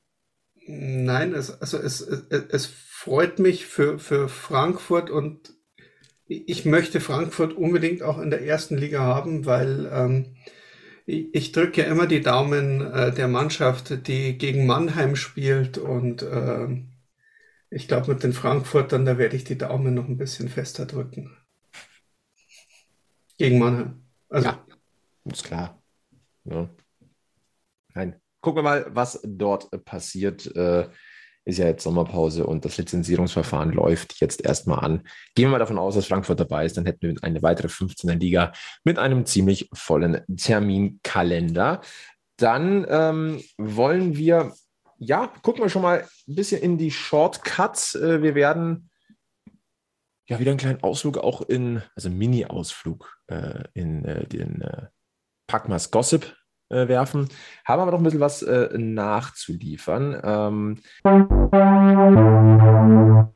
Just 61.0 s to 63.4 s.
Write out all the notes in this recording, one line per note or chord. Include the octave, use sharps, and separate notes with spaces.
G3
G1
G3
A2
A2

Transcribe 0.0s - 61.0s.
nein, es, also es, es, es freut mich für, für Frankfurt und ich möchte Frankfurt unbedingt auch in der ersten Liga haben, weil ähm, ich, drücke ja immer die Daumen äh, der Mannschaft, die gegen Mannheim spielt und äh, ich glaube mit den Frankfurtern, da werde ich die Daumen noch ein bisschen fester drücken. Gegen Mannheim. Also. Ja, ist klar. Ja. Nein. Gucken wir mal, was dort passiert. Äh, ist ja jetzt Sommerpause und das Lizenzierungsverfahren läuft jetzt erstmal an. Gehen wir mal davon aus, dass Frankfurt dabei ist, dann hätten wir eine weitere 15er Liga mit einem ziemlich vollen Terminkalender. Dann ähm, wollen wir, ja, gucken wir schon mal ein bisschen in die Shortcuts. Äh, wir werden ja wieder einen kleinen Ausflug auch in, also Mini-Ausflug äh, in äh, den äh, Packmas Gossip äh, werfen. Haben aber noch ein bisschen was äh, nachzuliefern. Ähm,